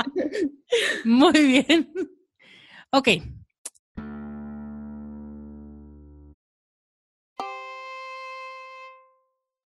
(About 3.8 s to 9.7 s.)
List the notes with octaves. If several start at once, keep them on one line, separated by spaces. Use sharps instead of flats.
D2 A3
G4 C5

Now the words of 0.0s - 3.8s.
Muy bien. Ok.